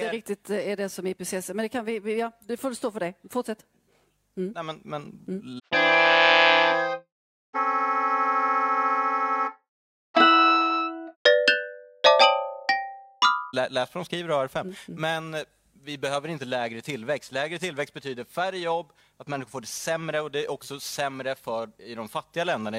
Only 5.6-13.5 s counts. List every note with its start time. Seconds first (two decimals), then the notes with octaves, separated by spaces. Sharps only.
5.73 E3 D4 C5 G5 D#6 G#6
7.54 C4 C#4 A4
10.16 E4 F#5 E6
11.25 B4 D5 A6 A#6
11.48 F#6 G6 A6 E7 F7 G7
12.04 C5 D5 E5 A5 D6
12.19 C#5 G5 A5 D#6 D7 F#7
12.69 G5 A#6
13.22 B5 D6 D#6 F6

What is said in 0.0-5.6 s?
inte riktigt eh, är det som IPCC, men det kan vi, ja, det får stå för dig. Fortsätt. Mm. Nej, men, men mm.